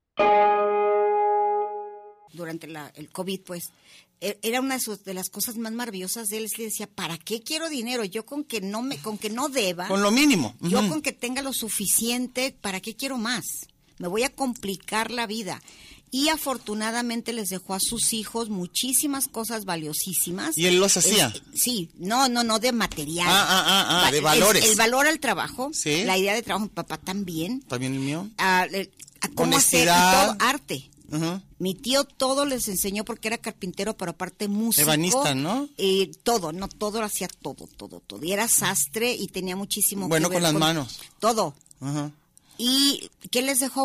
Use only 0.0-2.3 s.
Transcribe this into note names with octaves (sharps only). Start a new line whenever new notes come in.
G#4 D#5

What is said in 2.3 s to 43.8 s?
durante la- el COVID, pues e- era una de, sus- de las cosas más maravillosas de él. Es que decía, ¿para qué quiero dinero? Yo con que no me, con que no deba, Con lo mínimo. yo con que tenga lo suficiente, ¿para qué quiero más? Me voy a complicar la vida. Y afortunadamente les dejó a sus hijos muchísimas cosas valiosísimas. ¿Y él los hacía? Sí, no, no, no de material. Ah, ah, ah, ah, de valores. El, valor al trabajo, Sí. la idea de trabajo, mi papá también. También el mío. A, el- a cómo hacer todo, arte. Ajá. Mi tío todo les enseñó porque era carpintero, pero aparte músico. Ebanista, ¿no? Eh, todo, no, todo hacía todo, todo, todo. Y era sastre y tenía muchísimo Bueno que ver con las manos. Todo. Ajá. ¿Y qué les dejó?